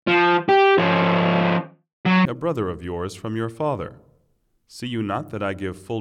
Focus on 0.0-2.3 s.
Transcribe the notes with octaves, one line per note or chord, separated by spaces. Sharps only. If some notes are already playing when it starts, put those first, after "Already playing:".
F3
G4
F3 C#4
F#3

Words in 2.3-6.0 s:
a brother of yours from your father. See you not that I give full